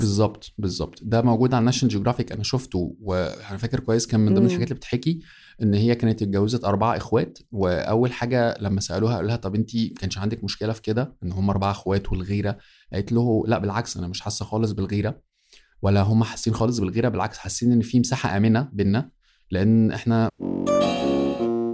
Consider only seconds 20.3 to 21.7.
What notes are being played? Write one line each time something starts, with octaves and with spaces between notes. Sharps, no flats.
F#1
D5
E2 C#3 F#3
C#2
A#2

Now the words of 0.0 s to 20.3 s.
بالظبط بالظبط. ده موجود على ناشونال جيوغرافيك أنا شفته وأنا فاكر كويس كان من ضمن. الحاجات اللي بتحكي إن هي كانت اتجوزت اربعه إخوات وأول حاجة لما سألوها قال لها طب انت كانش عندك مشكلة في كده؟ إن هم اربعه إخوات والغيرة؟ قالت له لا بالعكس أنا مش حاسة خالص بالغيرة. ولا هم حاسين خالص بالغيرة بالعكس حاسين إن في مساحة آمنة بينا لأن إحنا